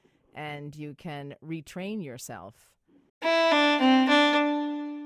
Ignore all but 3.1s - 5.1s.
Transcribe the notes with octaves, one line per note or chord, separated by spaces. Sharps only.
E4
D4
C4
D4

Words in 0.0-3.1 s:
and you can retrain yourself